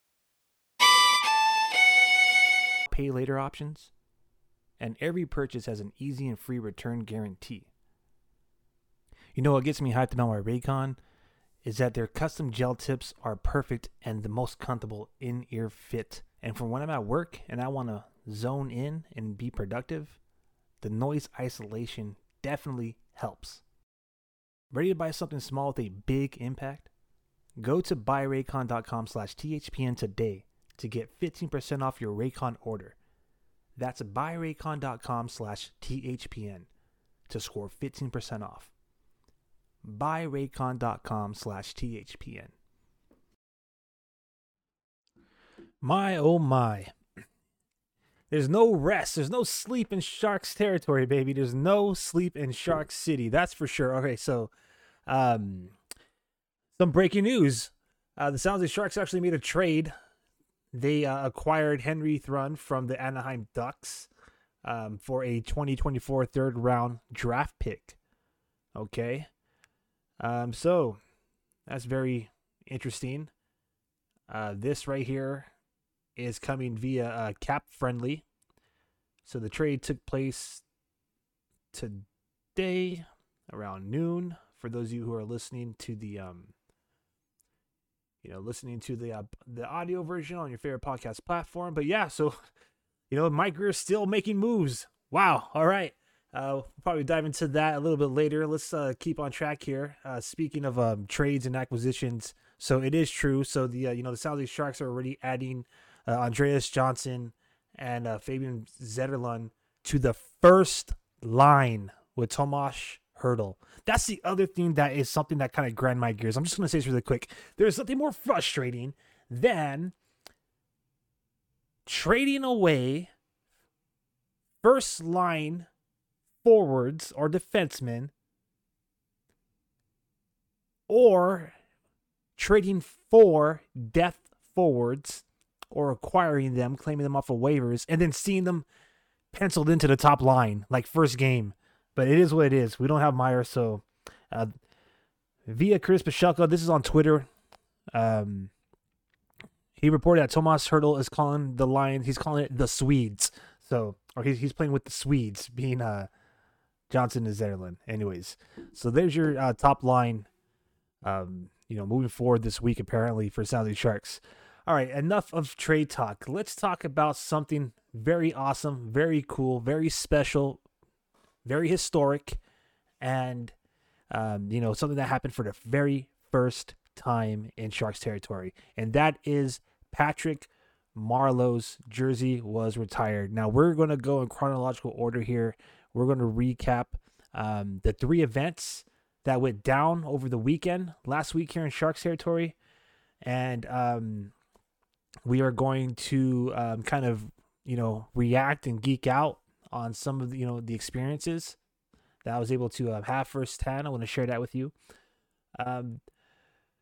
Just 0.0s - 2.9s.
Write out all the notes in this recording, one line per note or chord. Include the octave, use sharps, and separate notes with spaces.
B5 D6
A5
F#5 C#7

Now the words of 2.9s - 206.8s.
pay later options, and every purchase has an easy and free return guarantee. You know what gets me hyped about my Raycon is that their custom gel tips are perfect and the most comfortable in ear fit. And for when I'm at work and I want to zone in and be productive, the noise isolation definitely helps. Ready to buy something small with a big impact? Go to buyraycon.com slash THPN today to get 15% off your Raycon order. That's buyraycon.com slash THPN to score 15% off. Buyraycon.com slash THPN. My oh my. There's no rest. There's no sleep in Sharks territory, baby. There's no sleep in Shark City. That's for sure. Okay, so um some breaking news. Uh, the San Jose Sharks actually made a trade. They uh, acquired Henry Thrun from the Anaheim Ducks um, for a 2024 third round draft pick. Okay. Um, so that's very interesting. Uh, this right here is coming via uh, Cap Friendly. So the trade took place today around noon. For those of you who are listening to the um, you know, listening to the uh, the audio version on your favorite podcast platform. But yeah, so you know, Mike Grier's still making moves. Wow. All right. Uh, we'll probably dive into that a little bit later. Let's uh, keep on track here. Uh, speaking of um, trades and acquisitions, so it is true. So the uh, you know the Jose Sharks are already adding uh, Andreas Johnsson and uh, Fabian Zetterlund to the first line with Tomas Hertl. That's the other thing that is something that kind of grind my gears. I'm just going to say this really quick. There's something more frustrating than trading away first line forwards or defensemen or trading for depth forwards or acquiring them, claiming them off of waivers, and then seeing them penciled into the top line like first game. But it is what it is. We don't have Meier, so uh, via Chris Pashelka, this is on Twitter. Um, he reported that Tomas Hertl is calling the Lions. He's calling it the Swedes. So, or he's he's playing with the Swedes, being uh Johnsson and Zetterlund. Anyways, so there's your uh, top line. Um, you know, moving forward this week apparently for Jose Sharks. All right, enough of trade talk. Let's talk about something very awesome, very cool, very special, very historic, and um, you know something that happened for the very first time in Sharks territory, and that is Patrick Marleau's jersey was retired. Now we're going to go in chronological order here. We're going to recap um, the three events that went down over the weekend last week here in Sharks territory, and um, we are going to um, kind of you know react and geek out on some of the, you know the experiences that I was able to uh, have firsthand. I want to share that with you. Um,